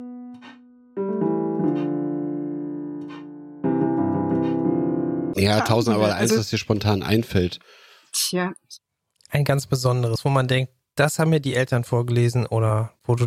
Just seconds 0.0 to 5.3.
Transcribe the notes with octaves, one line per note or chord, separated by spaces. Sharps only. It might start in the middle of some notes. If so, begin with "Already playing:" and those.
Already playing: B3
G3
A3
E3 G3
E3
D3 F3
C3 E3
C3 E3
G2
C3 E3
C3 E3
D3 F3